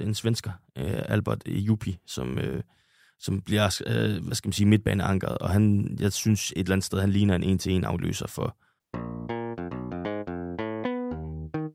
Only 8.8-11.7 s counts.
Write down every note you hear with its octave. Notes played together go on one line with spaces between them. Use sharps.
A#1
A#2
F2
B1
F2
G#2
F2
A2
B3
D#2
D#3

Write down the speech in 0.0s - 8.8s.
en svensker, øh, Albert Jupi, som, øh, som bliver, øh, hvad skal man sige, midtbaneankeret, og han, jeg synes et eller andet sted, han ligner en en-til-en afløser for,